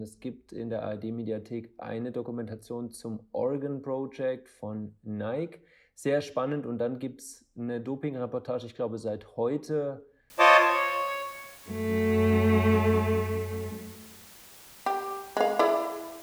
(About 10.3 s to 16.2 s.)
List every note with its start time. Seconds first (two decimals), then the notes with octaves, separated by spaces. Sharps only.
10.39 F4 C5 C#5 D#5 A5 D6
10.69 C#5
11.70 F#2 A3
14.86 G4
15.37 G#3 F5
15.59 E4 G#4 D5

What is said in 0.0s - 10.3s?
Es gibt in der ARD-Mediathek eine Dokumentation zum Oregon Project von Nike. Sehr spannend. Und dann gibt's eine Doping-Reportage, ich glaube, seit heute